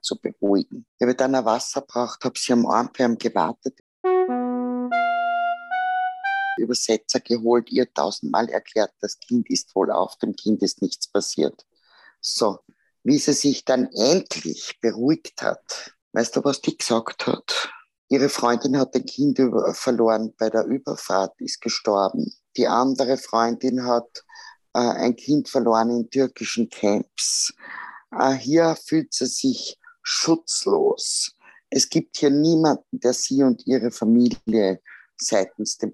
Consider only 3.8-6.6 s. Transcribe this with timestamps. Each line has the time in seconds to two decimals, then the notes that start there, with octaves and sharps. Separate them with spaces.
4.04 F#4
4.28 B3
4.91 F5
5.71 F#5
6.24 G5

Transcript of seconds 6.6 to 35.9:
Übersetzer geholt, ihr tausendmal erklärt, das Kind ist wohl auf, dem Kind ist nichts passiert. So, wie sie sich dann endlich beruhigt hat, weißt du, was die gesagt hat? Ihre Freundin hat ein Kind verloren bei der Überfahrt, ist gestorben. Die andere Freundin hat äh, ein Kind verloren in türkischen Camps. Äh, hier fühlt sie sich schutzlos. Es gibt hier niemanden, der sie und ihre Familie seitens den